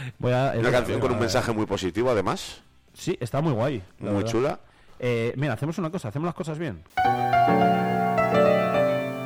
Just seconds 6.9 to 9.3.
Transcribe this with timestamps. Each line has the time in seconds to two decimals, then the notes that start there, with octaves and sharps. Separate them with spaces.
6.97 F#5
7.05 B2 G5
7.33 F5
7.47 F#3 A3 D4
7.61 F5
7.89 B2
8.18 E5
8.32 F#3 A3 D4 D5
8.46 D#5
8.74 C3 D5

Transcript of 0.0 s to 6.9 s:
Voy a, es Una verdad, canción voy con un mensaje muy positivo, además. Sí, está muy guay. Muy verdad. chula. Eh, mira, hacemos una cosa, hacemos las cosas bien.